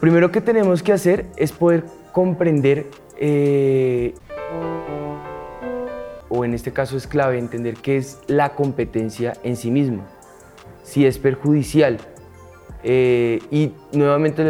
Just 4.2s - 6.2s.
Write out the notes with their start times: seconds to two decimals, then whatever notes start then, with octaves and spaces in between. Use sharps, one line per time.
4.30 D5
4.37 A4 C5
4.50 E3
4.62 G4 B4
4.87 D3 F#4 A4
5.24 A4 C5
5.62 B3 C5 E5
5.87 B4 D5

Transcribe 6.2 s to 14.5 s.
o en este caso es clave entender qué es la competencia en sí mismo, si es perjudicial. Eh, y nuevamente lo